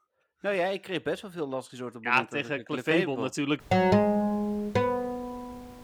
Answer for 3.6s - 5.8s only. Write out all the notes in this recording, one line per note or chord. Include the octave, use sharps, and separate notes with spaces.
F#3
G#3
B3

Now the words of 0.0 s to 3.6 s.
Nou ja, ik kreeg best wel veel Last Resort op het ja tegen Clefable natuurlijk